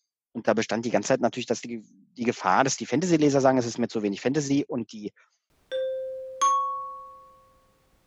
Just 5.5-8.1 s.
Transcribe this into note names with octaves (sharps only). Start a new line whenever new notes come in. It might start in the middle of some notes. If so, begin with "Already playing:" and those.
C5
C#6